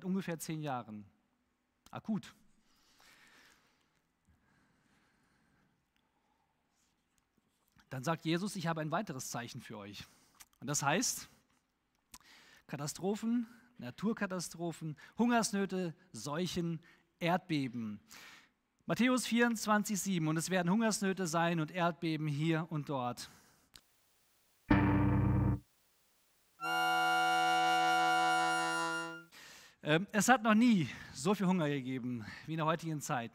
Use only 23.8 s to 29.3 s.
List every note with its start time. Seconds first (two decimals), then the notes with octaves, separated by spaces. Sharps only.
24.71 B1 G2 D#3 D4
26.62 E3 F#5 F6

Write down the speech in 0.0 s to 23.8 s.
ungefähr zehn Jahren. Akut. Dann sagt Jesus, ich habe ein weiteres Zeichen für euch. Und das heißt, Katastrophen, Naturkatastrophen, Hungersnöte, Seuchen, Erdbeben. Matthäus 24, 7. Und es werden Hungersnöte sein und Erdbeben hier und dort.